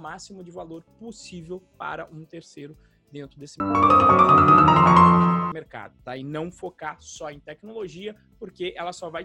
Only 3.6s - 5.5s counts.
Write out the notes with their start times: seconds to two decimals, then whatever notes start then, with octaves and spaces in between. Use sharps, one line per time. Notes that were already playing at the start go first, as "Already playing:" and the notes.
Already playing: G2 E6
3.70 A#3 C#6
3.83 D6
3.89 C4 D#6
4.00 D#6
4.09 F#2 C#6
4.19 D6
4.29 D3 D#6
4.38 E6
4.48 D#2 D#6
4.58 E6
4.68 F2 A#5
4.76 C6
4.86 F2 C#6
4.97 C6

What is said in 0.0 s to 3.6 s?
máximo de valor possível para um terceiro dentro desse